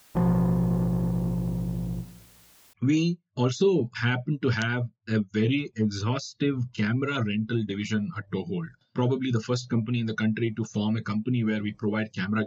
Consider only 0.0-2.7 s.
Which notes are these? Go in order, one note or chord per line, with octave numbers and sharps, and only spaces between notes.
A1 B2 F3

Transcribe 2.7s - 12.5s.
We also happen to have a very exhaustive camera rental division at Toehold. Probably the first company in the country to form a company where we provide camera